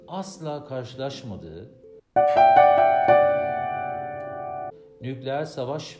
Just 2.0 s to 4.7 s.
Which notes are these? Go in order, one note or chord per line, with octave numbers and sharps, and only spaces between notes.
D5 F#5
E5 G5
D5 F#5
E5 G5
D5 F#5